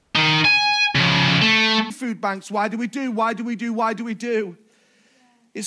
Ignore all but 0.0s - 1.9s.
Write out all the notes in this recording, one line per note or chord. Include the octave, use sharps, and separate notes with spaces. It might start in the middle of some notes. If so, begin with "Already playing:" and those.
D#3 D#4
G#5
C#3 F3
A3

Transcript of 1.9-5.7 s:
food banks? Why do we do? Why do we do? Why do we do? It's